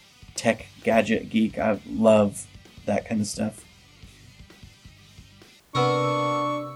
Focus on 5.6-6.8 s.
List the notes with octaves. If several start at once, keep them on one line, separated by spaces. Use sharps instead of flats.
C3 B3 D4 A#4 C#6 E6